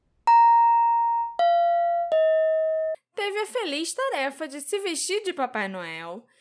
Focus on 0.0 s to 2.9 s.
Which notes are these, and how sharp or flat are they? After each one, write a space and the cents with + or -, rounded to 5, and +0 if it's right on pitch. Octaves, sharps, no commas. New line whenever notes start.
A#5 +0
F5 -30
D#5 +35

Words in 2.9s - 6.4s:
teve a feliz tarefa de se vestir de Papai Noel